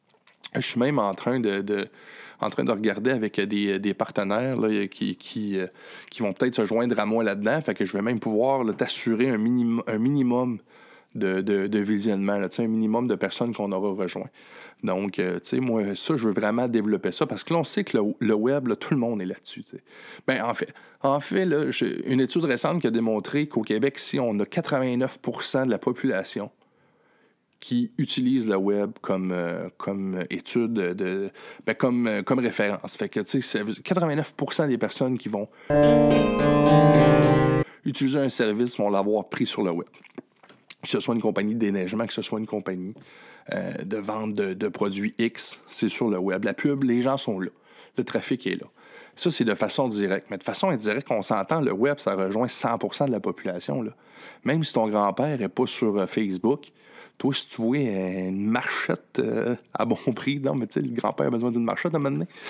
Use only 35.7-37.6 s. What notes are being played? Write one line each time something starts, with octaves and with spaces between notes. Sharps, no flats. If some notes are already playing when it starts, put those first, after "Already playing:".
Already playing: D3 D#4
A#3
G#3 C5 D#5
D3
D#3
C3
C3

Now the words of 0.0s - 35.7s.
Je suis même en train de, regarder avec des, partenaires euh, qui, vont peut-être se joindre à moi là-dedans. Fait que je vais même pouvoir t'assurer un, un minimum de, visionnement, un minimum de personnes qu'on aura rejoint. Donc, euh, moi, ça, je veux vraiment développer ça parce que là, on sait que le, web, tout le monde est là-dessus. Ben, en fait, en fait là, une étude récente qui a démontré qu'au Québec, si on a 89% de la population qui utilise le web comme, euh, comme étude, de, ben, comme, euh, comme référence. Fait que, tu sais, 89% des personnes qui vont